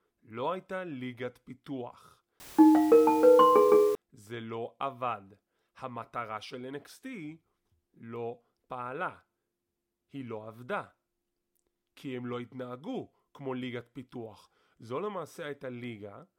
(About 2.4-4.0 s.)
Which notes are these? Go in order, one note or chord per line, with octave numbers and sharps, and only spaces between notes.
D#4
F5
A#4
A5
B4
C6
G#4
G#4